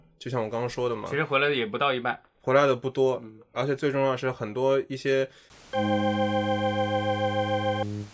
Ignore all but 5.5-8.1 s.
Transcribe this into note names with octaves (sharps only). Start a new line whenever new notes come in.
G#2 C5 G5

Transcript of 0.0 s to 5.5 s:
就像我刚刚说的嘛，其实回来的也不到一半，回来的不多。而且最重要是很多一些